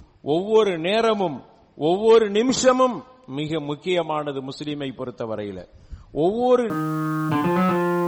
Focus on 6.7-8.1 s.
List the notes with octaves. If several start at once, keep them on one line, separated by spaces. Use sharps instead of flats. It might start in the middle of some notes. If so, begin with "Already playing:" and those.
Already playing: D#3
D3
F3
F#3
F3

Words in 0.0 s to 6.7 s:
ஒவ்வொரு நேரமும் ஒவ்வொரு நிமிஷமும் மிக முக்கியமானது முஸ்லீமை பொறுத்தவரையில. ஒவ்வொரு